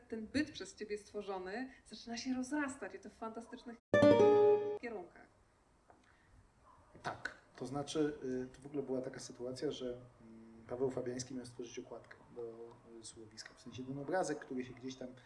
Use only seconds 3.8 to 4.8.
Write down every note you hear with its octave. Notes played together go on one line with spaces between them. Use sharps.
D5
D4
A#4
G#4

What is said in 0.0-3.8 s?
ten byt przez ciebie stworzony zaczyna się rozrastać i to w fantastycznych